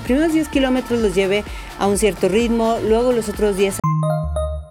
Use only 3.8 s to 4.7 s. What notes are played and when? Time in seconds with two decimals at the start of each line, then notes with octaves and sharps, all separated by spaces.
3.84 D#3 C6
4.03 D#5
4.10 F5
4.23 D2
4.36 D#5